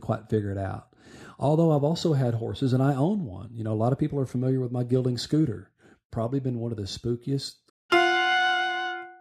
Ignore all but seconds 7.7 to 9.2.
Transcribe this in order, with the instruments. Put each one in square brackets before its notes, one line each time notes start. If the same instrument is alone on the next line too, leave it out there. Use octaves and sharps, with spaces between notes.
[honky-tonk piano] F4 [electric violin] F#5